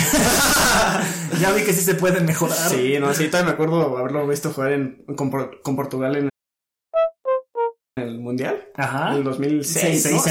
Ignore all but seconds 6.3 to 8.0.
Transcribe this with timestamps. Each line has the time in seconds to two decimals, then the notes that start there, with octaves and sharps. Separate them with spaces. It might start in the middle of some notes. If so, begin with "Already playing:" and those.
6.95 E5
7.26 C5
7.57 A#4